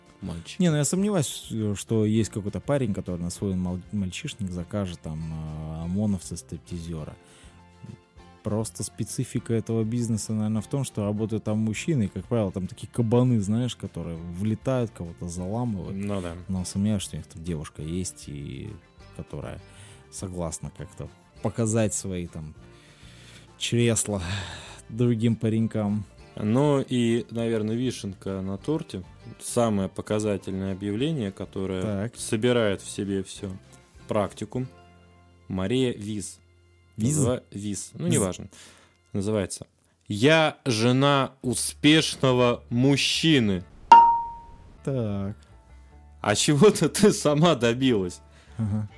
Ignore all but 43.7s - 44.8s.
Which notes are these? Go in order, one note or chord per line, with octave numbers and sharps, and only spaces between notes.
A#5